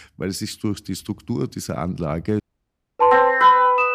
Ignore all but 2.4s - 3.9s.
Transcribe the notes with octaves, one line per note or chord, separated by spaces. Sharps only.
B4 A5 C6
C4
B4 E6
D#6 E7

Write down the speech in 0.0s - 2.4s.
weil es sich durch die Struktur dieser Anlage